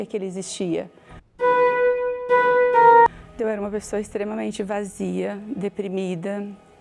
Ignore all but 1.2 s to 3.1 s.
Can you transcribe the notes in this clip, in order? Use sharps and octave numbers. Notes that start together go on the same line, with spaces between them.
B4
B4
A#4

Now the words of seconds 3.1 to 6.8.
Eu era uma pessoa extremamente vazia, deprimida,